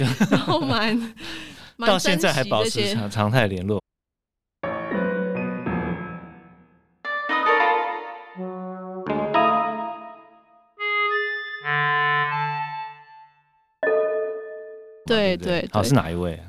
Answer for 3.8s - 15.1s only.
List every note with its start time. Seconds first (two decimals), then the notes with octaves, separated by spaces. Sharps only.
4.63 A1 C#5 C#6
4.91 F#3 B4 C5 A#6
5.35 B2 B3 D#7
5.66 D#1 E2 F3
7.05 D5
7.29 D#4 B4 D#5 D#6
7.46 A4 A#4 C#5 D5
7.60 F4 A4 A#5 B5
8.36 F#3
9.07 D2 G#3
9.34 A3 E4 F5 A#5 D#6
10.79 G#4
11.10 A6
11.63 D3
12.31 A5
13.83 A4 D#5